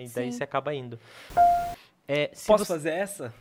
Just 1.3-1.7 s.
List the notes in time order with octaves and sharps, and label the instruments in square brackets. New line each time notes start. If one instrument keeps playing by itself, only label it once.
[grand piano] F5